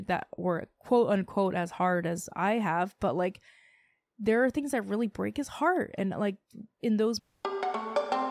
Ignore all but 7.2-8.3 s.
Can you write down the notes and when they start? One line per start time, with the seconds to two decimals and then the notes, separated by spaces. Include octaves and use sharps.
7.45 G4
7.63 F#5
7.74 A3
7.96 D5
8.12 C4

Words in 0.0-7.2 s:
that were quote unquote as hard as i have but like there are things that really break his heart. And like in those